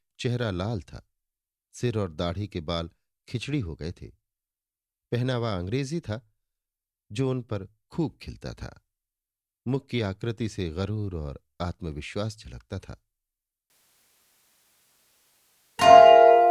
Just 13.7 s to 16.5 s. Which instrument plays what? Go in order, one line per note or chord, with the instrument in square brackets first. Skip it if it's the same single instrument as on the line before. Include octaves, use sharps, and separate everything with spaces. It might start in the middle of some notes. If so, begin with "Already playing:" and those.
[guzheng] F4 A#5 [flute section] G#4 A#4 E5